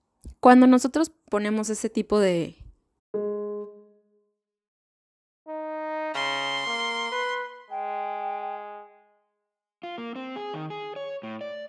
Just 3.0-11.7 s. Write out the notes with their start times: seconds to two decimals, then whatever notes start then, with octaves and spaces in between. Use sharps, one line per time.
3.14 G#3
5.48 D#4
6.14 C#3 C6
6.66 A#3
7.12 B4
7.71 G#3 G5
9.83 F4
9.98 A#3
10.16 C4
10.36 G#4
10.54 D#3
10.70 G#4
10.96 C#5
11.23 A2
11.41 D5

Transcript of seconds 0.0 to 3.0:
cuando nosotros ponemos ese tipo de,